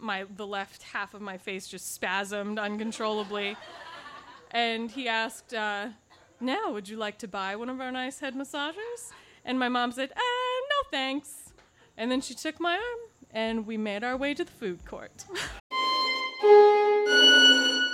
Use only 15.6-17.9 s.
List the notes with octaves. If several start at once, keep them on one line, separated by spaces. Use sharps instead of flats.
C6
G#4
F#6